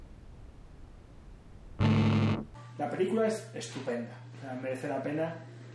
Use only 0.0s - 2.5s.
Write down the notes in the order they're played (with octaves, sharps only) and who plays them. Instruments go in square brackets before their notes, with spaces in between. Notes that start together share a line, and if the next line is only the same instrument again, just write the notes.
[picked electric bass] G#2 D3 A3